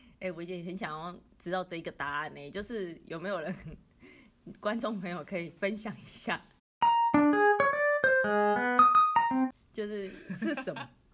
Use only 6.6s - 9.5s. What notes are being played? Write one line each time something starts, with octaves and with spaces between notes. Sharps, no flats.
A#5
D4
G#4
C#5
D5
C5
G#3
B3
D#6
D#6
A#5
C4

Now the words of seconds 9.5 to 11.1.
就是是什么？